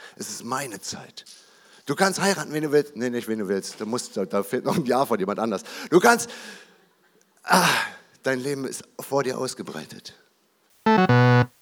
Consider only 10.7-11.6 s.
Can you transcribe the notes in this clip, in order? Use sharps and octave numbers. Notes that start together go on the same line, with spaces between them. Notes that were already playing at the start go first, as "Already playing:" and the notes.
A3
F#3
B2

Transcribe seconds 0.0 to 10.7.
Es ist meine Zeit. Du kannst heiraten, wen du willst. Nee, nicht wen du willst. Da, musst, da fehlt noch ein Jahr von jemand anders. Du kannst, ah, dein Leben ist vor dir ausgebreitet.